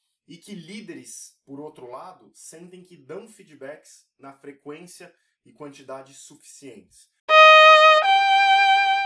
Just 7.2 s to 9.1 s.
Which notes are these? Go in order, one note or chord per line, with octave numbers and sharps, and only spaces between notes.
D#5
G5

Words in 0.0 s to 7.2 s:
e que líderes, por outro lado, sentem que dão feedbacks na frequência e quantidade suficientes.